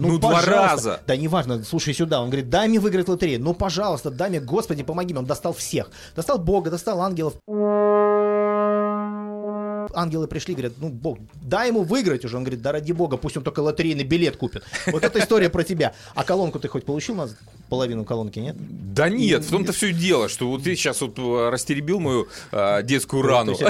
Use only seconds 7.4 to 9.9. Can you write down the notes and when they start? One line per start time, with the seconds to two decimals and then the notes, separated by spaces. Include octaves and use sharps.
7.50 G#3
9.44 G#3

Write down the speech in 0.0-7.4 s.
Ну, Ну, два пожалуйста». раза. Да неважно, слушай сюда. Он говорит, дай мне выиграть лотерею. Ну, пожалуйста, дай мне, господи, помоги мне. Он достал всех. Достал Бога, достал ангелов.